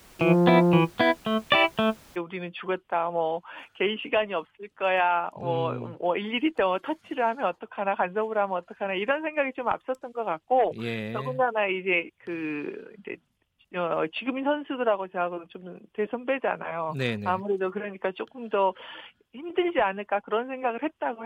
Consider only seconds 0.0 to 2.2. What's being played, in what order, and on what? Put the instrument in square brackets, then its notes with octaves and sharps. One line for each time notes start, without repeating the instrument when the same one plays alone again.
[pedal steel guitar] E3 [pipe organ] F3
[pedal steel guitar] B3 E4
E3
B3 E4
A3
E4 G4 D5
A3